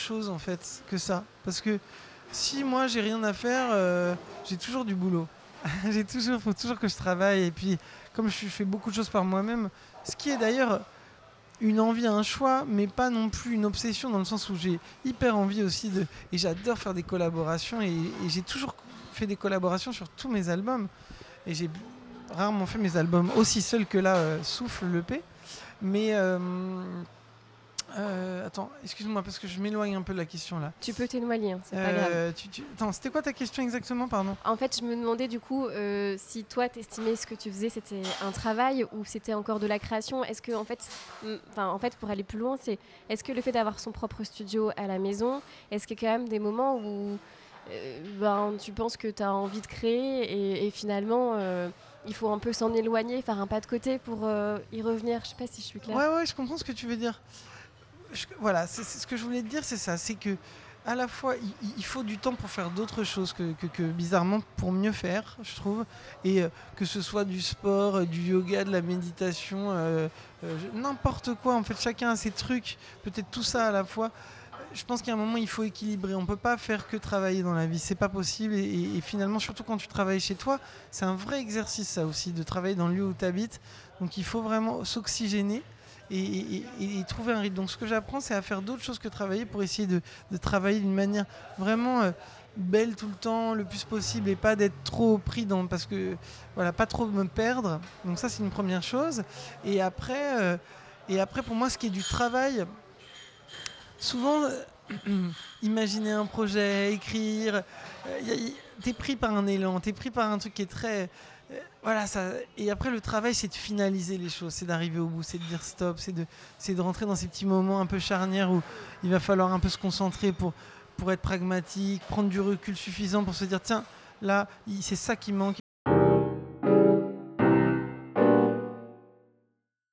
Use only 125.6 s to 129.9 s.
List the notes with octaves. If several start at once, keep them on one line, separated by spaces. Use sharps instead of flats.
E2 C3 D#3 G3
C#3 E3 G3
C2 C3 E3
A#2 G3 B3 D4 F#4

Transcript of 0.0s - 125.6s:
choses en fait que ça, parce que si moi j'ai rien à faire, euh, j'ai toujours du boulot. j'ai toujours, faut toujours que je travaille. Et puis, comme je fais beaucoup de choses par moi-même, ce qui est d'ailleurs une envie, un choix, mais pas non plus une obsession dans le sens où j'ai hyper envie aussi de. Et j'adore faire des collaborations et, j'ai toujours fait des collaborations sur tous mes albums. Et j'ai rarement fait mes albums aussi seul que là, euh, Souffle le P. Mais. euh, euh, attends, excuse-moi parce que je m'éloigne un peu de la question là. Tu peux t'éloigner, hein, c'est pas grave. Euh, tu- tu- Attends, c'était quoi ta question exactement, pardon? En fait, je me demandais du coup euh, si toi, t'estimais ce que tu faisais, c'était un travail ou c'était encore de la création? Est-ce que, en fait, enfin, en fait, pour aller plus loin, c'est est-ce que le fait d'avoir son propre studio à la maison, est-ce qu'il y a quand même des moments où euh, ben, tu penses que tu as envie de créer et, et finalement, euh, il faut un peu s'en éloigner, faire un pas de côté pour euh, y revenir? Je sais pas si je suis claire. Ouais, ouais, je comprends ce que tu veux dire. Voilà, c'est ce que je voulais te dire, c'est ça. C'est que à la fois, il, faut du temps pour faire d'autres choses que, bizarrement pour mieux faire, je trouve. Et euh, que ce soit du sport, euh, du yoga, de la méditation, euh, n'importe quoi. En fait, chacun a ses trucs. Peut-être tout ça à la fois. Je pense qu'à un moment, il faut équilibrer. On peut pas faire que travailler dans la vie. C'est pas possible. Et, et- et finalement, surtout quand tu travailles chez toi, c'est un vrai exercice, ça aussi, de travailler dans le lieu où tu habites. Donc, il faut vraiment s'oxygéner et, trouver un rythme. Donc ce que j'apprends, c'est à faire d'autres choses que travailler pour essayer de, travailler d'une manière vraiment euh, belle tout le temps, le plus possible, et pas d'être trop pris dans... Parce que, voilà, pas trop me perdre. Donc ça, c'est une première chose. Et après, euh, et après, pour moi, ce qui est du travail, souvent, euh, imaginer un projet, écrire, t'es pris par un élan, t'es pris par un truc qui est très... voilà, ça, et après le travail, c'est de finaliser les choses, c'est d'arriver au bout, c'est de dire stop, c'est de, c'est de rentrer dans ces petits moments un peu charnières où il va falloir un peu se concentrer pour, pour être pragmatique, prendre du recul suffisant pour se dire tiens, là, c'est ça qui manque,